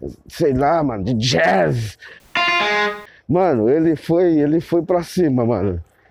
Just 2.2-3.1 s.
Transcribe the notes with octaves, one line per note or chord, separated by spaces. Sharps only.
F4
F4
G#3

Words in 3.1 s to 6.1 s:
Mano, ele foi, ele foi pra cima, mano.